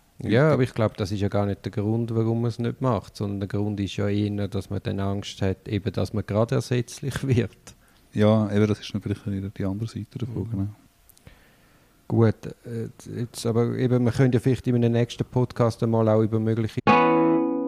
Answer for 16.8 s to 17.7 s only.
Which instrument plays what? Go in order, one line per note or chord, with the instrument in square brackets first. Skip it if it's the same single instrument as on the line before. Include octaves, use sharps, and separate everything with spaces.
[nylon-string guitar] E3 [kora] B3 C#4